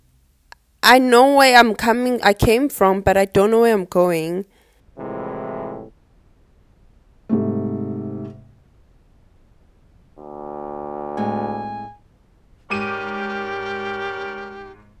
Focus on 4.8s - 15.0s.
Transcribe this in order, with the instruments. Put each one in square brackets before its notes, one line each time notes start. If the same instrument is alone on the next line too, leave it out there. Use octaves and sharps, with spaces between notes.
[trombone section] A2 C3 E3 F3 G#3
[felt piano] G#2 C3 G3 A3
[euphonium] D2
[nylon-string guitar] A2 G#3 C4 [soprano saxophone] G#5
[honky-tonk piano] G#2 D6 D#7 [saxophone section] G3 C#4 A#4 [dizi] G4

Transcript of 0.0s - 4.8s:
I know where I'm coming, I came from, but I don't know where I'm going.